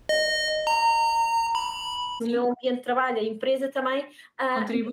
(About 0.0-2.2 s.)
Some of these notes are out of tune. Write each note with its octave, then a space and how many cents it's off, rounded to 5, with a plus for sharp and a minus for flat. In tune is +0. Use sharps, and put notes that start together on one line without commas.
D#5 -15
A#5 -25
B5 -10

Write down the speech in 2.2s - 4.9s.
no meu ambiente de trabalho. A empresa também uh, contribui.